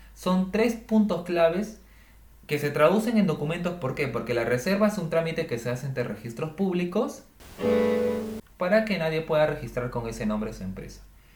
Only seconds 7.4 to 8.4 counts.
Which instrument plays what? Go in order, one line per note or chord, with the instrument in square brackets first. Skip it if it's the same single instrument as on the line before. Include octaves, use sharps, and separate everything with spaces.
[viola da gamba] G2 A3 G#4 [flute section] B4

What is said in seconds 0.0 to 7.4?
son tres puntos claves que se traducen en documentos. ¿Por qué? Porque la reserva es un trámite que se hace entre registros públicos